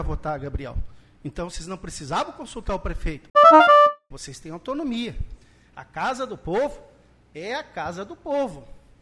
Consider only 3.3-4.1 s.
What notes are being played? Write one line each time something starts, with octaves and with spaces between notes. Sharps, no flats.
D5
E5
D#4
F5
D5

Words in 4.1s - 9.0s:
vocês têm autonomia. A casa do povo é a casa do povo.